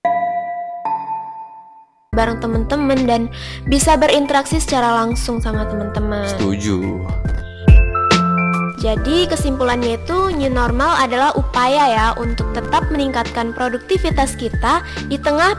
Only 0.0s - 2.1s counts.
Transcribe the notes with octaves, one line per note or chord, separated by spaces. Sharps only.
F5
A5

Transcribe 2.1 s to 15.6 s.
bareng temen-temen dan bisa berinteraksi secara langsung sama temen-temen. setuju Jadi kesimpulannya itu new normal adalah upaya ya untuk tetap meningkatkan produktivitas kita di tengah